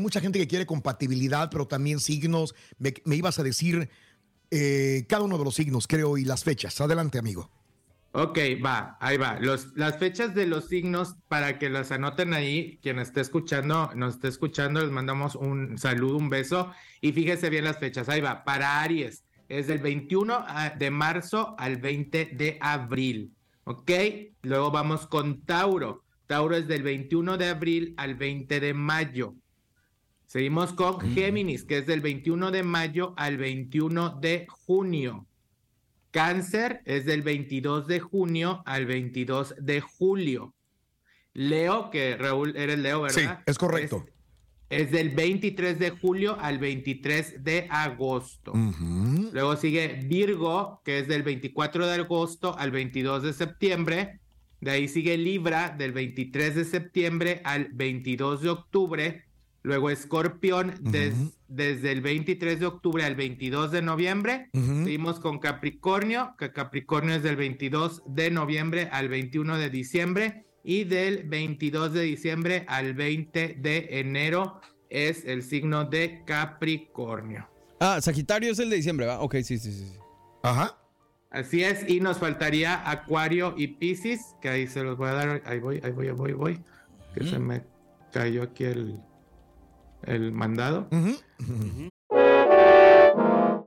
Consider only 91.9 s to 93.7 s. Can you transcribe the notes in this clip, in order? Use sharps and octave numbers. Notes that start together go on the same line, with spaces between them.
B2 C#4 G#4 B4
A3 E4 F#4 G4 D5
E3 F3 G#3 A#3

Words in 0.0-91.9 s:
Hay mucha gente que quiere compatibilidad, pero también signos. Me, me ibas a decir eh, cada uno de los signos, creo, y las fechas. Adelante, amigo. Ok, va, ahí va. Los, las fechas de los signos, para que las anoten ahí, quien esté escuchando, nos esté escuchando, les mandamos un saludo, un beso, y fíjese bien las fechas. Ahí va, para Aries, es del 21 a- de marzo al 20 de abril, ok. Luego vamos con Tauro. Tauro es del 21 de abril al 20 de mayo. Seguimos con Géminis, que es del 21 de mayo al 21 de junio. Cáncer es del 22 de junio al 22 de julio. Leo, que Raúl eres Leo, ¿verdad? Sí, es correcto. Es, es del 23 de julio al 23 de agosto. Luego sigue Virgo, que es del 24 de agosto al 22 de septiembre. De ahí sigue Libra, del 23 de septiembre al 22 de octubre. Luego Escorpión, des- desde el 23 de octubre al 22 de noviembre. Seguimos con Capricornio, que Capricornio es del 22 de noviembre al 21 de diciembre. Y del 22 de diciembre al 20 de enero es el signo de Capricornio. Ah, Sagitario es el de diciembre, ¿va? Ok, sí, sí, sí. sí. Ajá. Así es, y nos faltaría Acuario y Piscis, que ahí se los voy a dar. Ahí voy, ahí voy, ahí voy, voy. Que se me cayó aquí el, el mandado.